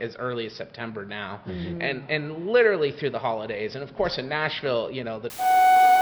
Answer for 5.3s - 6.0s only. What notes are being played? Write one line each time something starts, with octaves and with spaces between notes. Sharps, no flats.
F#5